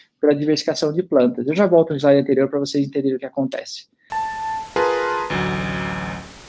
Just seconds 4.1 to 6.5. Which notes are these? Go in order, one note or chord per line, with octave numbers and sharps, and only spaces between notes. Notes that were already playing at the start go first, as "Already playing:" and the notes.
A5
F4 G#4 A#4 B4 A5 C6
A1 D2 F#3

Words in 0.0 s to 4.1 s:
pela diversificação de plantas. Eu já volto no slide anterior para vocês entenderem o que acontece.